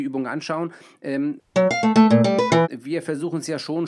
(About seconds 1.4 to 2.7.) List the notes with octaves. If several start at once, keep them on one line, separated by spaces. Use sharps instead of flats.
F#3
F5
A3
A3
A#2
G3
B4
E3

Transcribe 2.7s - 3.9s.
wir versuchen es ja schon